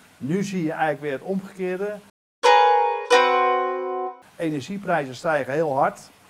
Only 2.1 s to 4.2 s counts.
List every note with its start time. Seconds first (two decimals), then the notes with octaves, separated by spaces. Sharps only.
2.43 G#4 A#4 B4 C#5
3.11 C4 F#4 B4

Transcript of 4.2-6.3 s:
Energieprijzen stijgen heel hard.